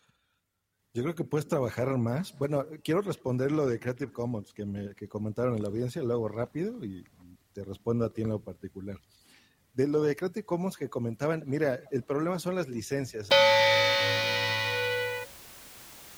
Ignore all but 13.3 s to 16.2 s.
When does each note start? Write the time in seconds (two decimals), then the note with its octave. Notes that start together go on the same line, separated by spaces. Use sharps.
13.32 B4 C#5 A5